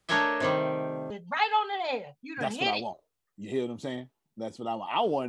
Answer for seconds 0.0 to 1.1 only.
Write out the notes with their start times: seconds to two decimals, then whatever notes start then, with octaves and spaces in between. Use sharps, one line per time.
0.09 A3 D4 A#4 C#5 D#5 E5
0.40 C3 D#3 G3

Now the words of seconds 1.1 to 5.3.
it right on the air. You done That's hit That's what I want. You hear what I'm saying? That's what I want. I want